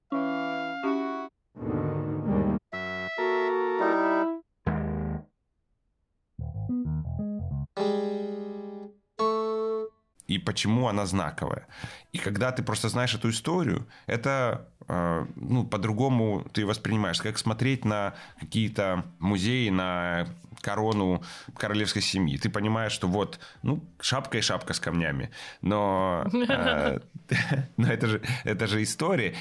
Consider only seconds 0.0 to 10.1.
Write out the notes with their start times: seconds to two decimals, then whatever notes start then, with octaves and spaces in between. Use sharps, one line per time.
0.12 E3 C#4 F5
0.83 C#4 E4 F#4 G4
1.57 D#2 G#2 B2 D3 D#3
2.23 G1 D#2 B2 G3 G#3 A#3
2.73 F#2 E5
3.18 A#3 F#4 A4 A#4
3.80 G3 D#4 E4
4.66 D#2 G#3
6.39 D#1
6.54 G#1
6.69 B3
6.85 D#2
7.05 E1
7.19 G#3
7.39 F1
7.51 C#2
7.77 G3 G#3
9.19 A3 A4 C#6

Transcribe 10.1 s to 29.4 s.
и почему она знаковая. И когда ты просто знаешь эту историю, это э, ну, по-другому ты воспринимаешь. Как смотреть на какие-то музеи, на корону королевской семьи. Ты понимаешь, что вот, ну, шапка и шапка с камнями. Но, э, но это, же, это же история.